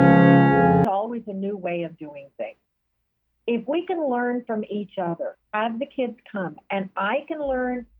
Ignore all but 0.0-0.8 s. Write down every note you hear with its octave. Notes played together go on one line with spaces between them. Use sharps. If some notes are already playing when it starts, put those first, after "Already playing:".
Already playing: C#2 C#3 F3 C#4
F2 C#3 F3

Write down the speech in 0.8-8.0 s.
always a new way of doing things. If we can learn from each other, have the kids come, and I can learn